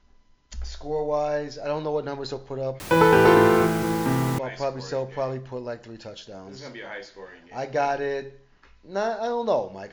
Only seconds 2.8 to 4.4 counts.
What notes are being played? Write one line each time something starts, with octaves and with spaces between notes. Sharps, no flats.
E3 B4
A4
A2 G4 B4
F4 A4
A2
E3
E3
C3